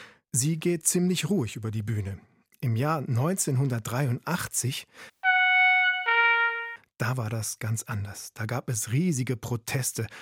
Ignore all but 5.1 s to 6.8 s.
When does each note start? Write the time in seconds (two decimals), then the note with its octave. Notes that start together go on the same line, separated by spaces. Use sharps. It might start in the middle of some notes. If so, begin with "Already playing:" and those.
5.25 F#5
6.07 A#4